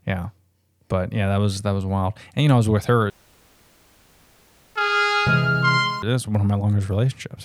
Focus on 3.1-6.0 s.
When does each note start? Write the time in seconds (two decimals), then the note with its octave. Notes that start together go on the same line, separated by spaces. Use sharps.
4.77 G#4 F6
5.26 C3 E3 G#3
5.63 C6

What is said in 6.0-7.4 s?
This is one of my longest relationships.